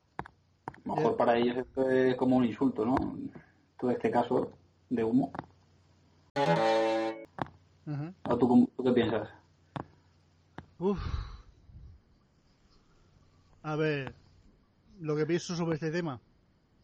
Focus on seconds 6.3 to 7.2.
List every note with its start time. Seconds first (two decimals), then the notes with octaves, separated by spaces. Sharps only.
6.36 C#3
6.46 E2
6.56 A2